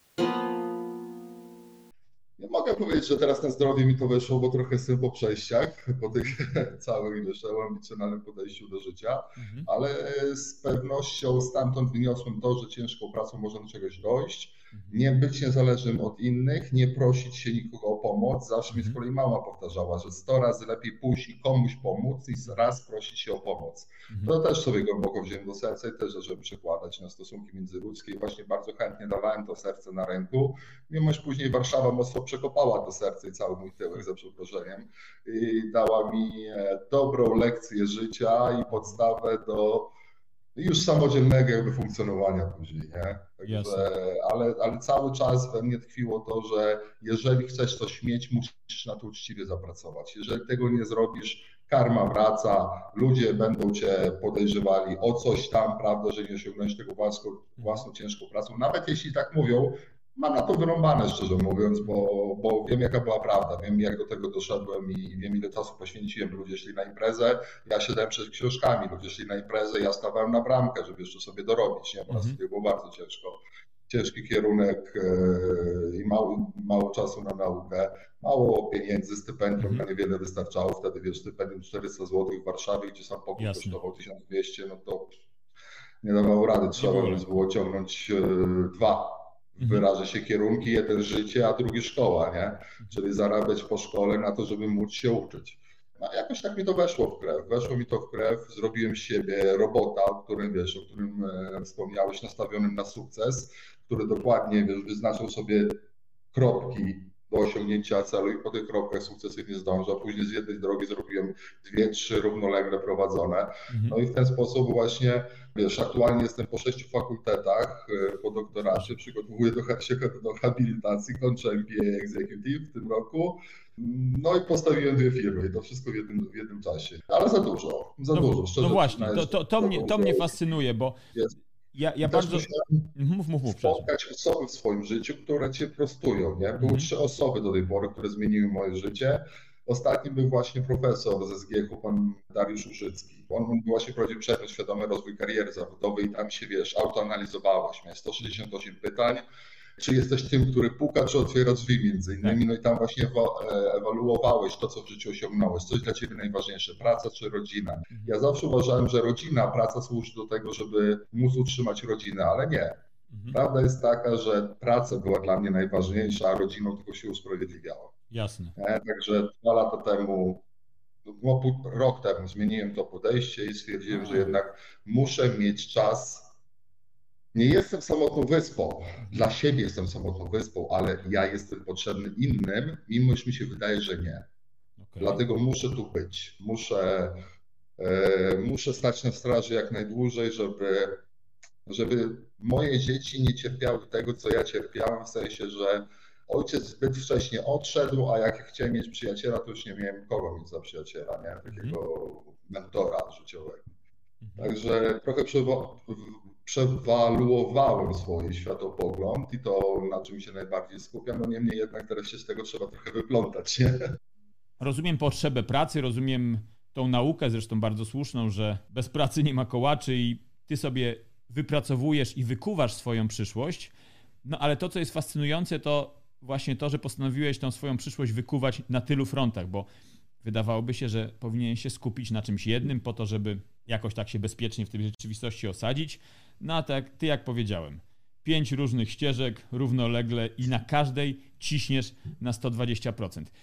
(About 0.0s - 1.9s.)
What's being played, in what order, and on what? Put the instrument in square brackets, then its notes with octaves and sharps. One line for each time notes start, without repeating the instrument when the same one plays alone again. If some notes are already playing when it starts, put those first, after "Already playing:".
[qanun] F3 A#3 B3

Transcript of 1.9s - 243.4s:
nie mogę powiedzieć, że teraz na zdrowie mi to weszło, bo trochę jestem po przejściach, po tych całym wiesz, ambicjonalnym podejściu do życia, mhm. ale z pewnością stamtąd wyniosłem to, że ciężką pracą można do czegoś dojść, nie być niezależnym od innych, nie prosić się nikogo o pomoc. Zawsze mi z mhm. kolei mama powtarzała, że 100 razy lepiej pójść i komuś pomóc, niż raz prosić się o pomoc. Mhm. To też sobie głęboko wziąłem do serca i też zacząłem przekładać na stosunki międzyludzkie i właśnie bardzo chętnie dawałem to serce na ręku, mimo że później Warszawa mocno przekopała to serce i cały mój tyłek za przeproszeniem i dała mi e, dobrą lekcję życia i podstawę do już samodzielnego jakby funkcjonowania później, nie? Także, ale, ale cały czas we mnie tkwiło to, że jeżeli chcesz coś mieć, musisz na to uczciwie zapracować. Jeżeli tego nie zrobisz, karma wraca, ludzie będą cię podejrzewali o coś tam, prawda, że nie osiągnąłeś tego własną, własną ciężką pracą. Nawet jeśli tak mówią, mam na to wyrąbane, szczerze mówiąc, bo, bo wiem, jaka była prawda, wiem, jak do tego doszedłem i wiem, ile czasu poświęciłem. Ludzie szli na imprezę, ja siadałem przed książkami, ludzie szli na imprezę, ja stawałem na bramkę, żeby jeszcze sobie dorobić, nie? bo na mhm. było bardzo ciężko. Ciężki kierunek e, i mało, mało czasu na naukę, mało pieniędzy, stypendium mm. na niewiele wystarczało. Wtedy wiesz, stypendium 400 zł w Warszawie, gdzie sam pokój Jasne. kosztował 1200, no to nie dawało rady, trzeba było ciągnąć e, dwa. Wyrażę się kierunki, jeden życie, a drugi szkoła, nie? Czyli zarabiać po szkole na to, żeby móc się uczyć. No, jakoś tak mi to weszło w krew. Weszło mi to w krew, zrobiłem siebie robota, o którym wiesz, o którym e, wspomniałeś, nastawionym na sukces, który dokładnie wiesz, wyznaczył sobie kropki do osiągnięcia celu i po tych kropkach sukcesywnie zdąża. Później z jednej drogi zrobiłem dwie, trzy równolegle prowadzone. Mhm. No i w ten sposób właśnie, wiesz, aktualnie jestem po sześciu fakultetach e, po doktoracie, przygotowuję do, się do habilitacji, kończę MBA Executive w tym roku. No i postawiłem dwie firmy i to wszystko w jednym, w jednym czasie. Ale za dużo, za no, dużo. Szczerze no właśnie, to, to, to, mnie, to mnie fascynuje, bo jest ja, ja bardzo. Mów, mów, mów. Spotkać osoby w swoim życiu, które cię prostują. Nie? Były mhm. trzy osoby do tej pory, które zmieniły moje życie. Ostatnim był właśnie profesor ze SGH, pan Dariusz Użycki. On właśnie prowadził przedmiot świadomy rozwój kariery zawodowej i tam się, wiesz, autoanalizowałeś. Miałeś 168 pytań czy jesteś tym, który puka, czy otwiera drzwi między innymi, tak. no i tam właśnie e, ewaluowałeś to, co w życiu osiągnąłeś, coś dla ciebie najważniejsze, praca czy rodzina. Mhm. Ja zawsze uważałem, że rodzina, praca służy do tego, żeby móc utrzymać rodzinę, ale nie. Mhm. Prawda jest taka, że praca była dla mnie najważniejsza, a rodziną tylko się usprawiedliwiała. Jasne. E, także dwa lata temu, no, rok temu zmieniłem to podejście i stwierdziłem, że jednak muszę mieć czas nie jestem samotną wyspą. Dla siebie jestem samotną wyspą, ale ja jestem potrzebny innym, mimo że mi się wydaje, że nie. Okay. Dlatego muszę tu być. Muszę, e, muszę stać na straży jak najdłużej, żeby, żeby moje dzieci nie cierpiały tego, co ja cierpiałem, w sensie, że ojciec zbyt wcześnie odszedł, a jak chciałem mieć przyjaciela, to już nie miałem kogo mieć za przyjaciela, nie? takiego mm. mentora życiowego. Mhm. Także trochę przewaluowałem swój światopogląd i to, na czym się najbardziej skupiam, no niemniej jednak teraz się z tego trzeba trochę wyplątać. Nie? Rozumiem potrzebę pracy, rozumiem tą naukę, zresztą bardzo słuszną, że bez pracy nie ma kołaczy i ty sobie wypracowujesz i wykuwasz swoją przyszłość. No ale to, co jest fascynujące, to właśnie to, że postanowiłeś tą swoją przyszłość wykuwać na tylu frontach, bo wydawałoby się, że powinien się skupić na czymś jednym po to, żeby jakoś tak się bezpiecznie w tej rzeczywistości osadzić. No a tak, ty jak powiedziałem, pięć różnych ścieżek równolegle i na każdej ciśniesz na 120%.